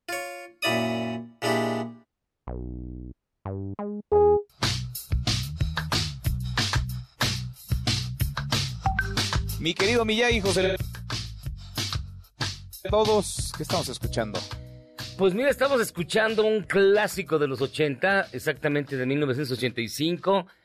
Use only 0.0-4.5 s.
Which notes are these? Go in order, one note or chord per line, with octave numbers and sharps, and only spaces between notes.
F4 C#5
F#2 A#2 E4 D5 D#6
A#2 G#3 D4 E4 G4
B1
G2
G#3
E2 G#4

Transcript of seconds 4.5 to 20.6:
Mi querido Miyagi, José. Todos, ¿qué estamos escuchando? Pues mira, estamos escuchando un clásico de los 80, exactamente de 1985.